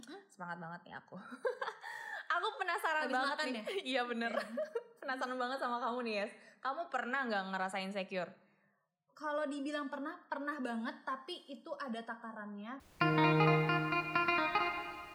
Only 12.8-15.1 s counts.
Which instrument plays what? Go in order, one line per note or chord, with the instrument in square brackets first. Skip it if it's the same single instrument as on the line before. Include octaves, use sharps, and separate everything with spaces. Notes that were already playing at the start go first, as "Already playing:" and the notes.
[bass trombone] D#3 [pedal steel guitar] F4
[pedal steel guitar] D#4
F4
G#4
F4
F4
F4
F4
F4
D#4
G#4
F4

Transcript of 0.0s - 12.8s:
semangat banget nih aku. aku penasaran Habis banget nih. Iya bener. penasaran banget sama kamu nih, Yes. Kamu pernah nggak ngerasa insecure? Kalau dibilang pernah, pernah banget, tapi itu ada takarannya.